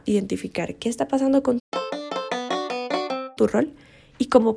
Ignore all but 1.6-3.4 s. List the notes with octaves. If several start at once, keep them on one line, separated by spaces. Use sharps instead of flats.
A4 C5
D4
A4 C5
B3
D4 F#4
B3
D4 F#4
C4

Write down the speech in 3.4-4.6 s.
tu rol y cómo